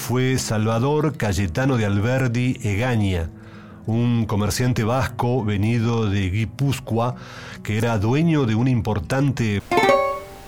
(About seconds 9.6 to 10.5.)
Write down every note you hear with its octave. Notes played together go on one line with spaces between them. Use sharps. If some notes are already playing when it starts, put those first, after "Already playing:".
F4
A4
G4
C#5